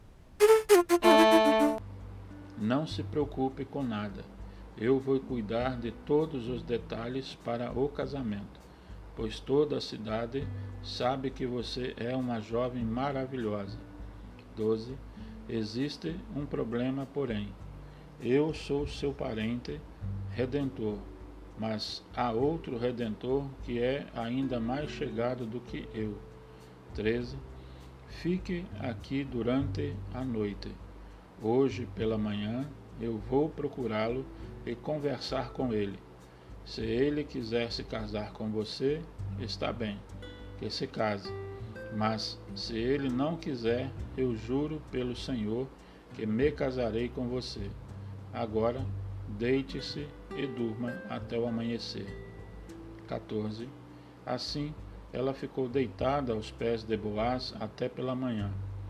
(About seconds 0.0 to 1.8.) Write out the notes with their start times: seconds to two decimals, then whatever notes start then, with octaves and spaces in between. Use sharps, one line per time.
0.41 G#4
0.47 A4
0.70 G#4
0.75 F4
0.90 F4
1.03 A3 F4
1.11 D4
1.17 E4
1.31 E4
1.45 D4
1.59 D4